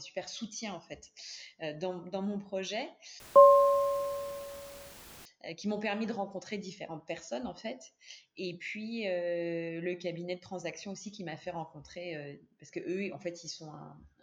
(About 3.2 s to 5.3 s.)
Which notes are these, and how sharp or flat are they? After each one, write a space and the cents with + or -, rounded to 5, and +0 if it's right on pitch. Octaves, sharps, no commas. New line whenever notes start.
C#5 +25 C6 +25